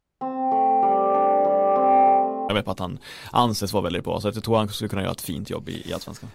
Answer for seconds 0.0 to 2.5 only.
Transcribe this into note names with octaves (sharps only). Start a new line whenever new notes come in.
C4
A3
G3
D4
G3
C4
A3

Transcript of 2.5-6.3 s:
Jag vet bara att han anses vara väldigt bra. Så jag tror han skulle kunna göra ett fint jobb i, i Allsvenskan.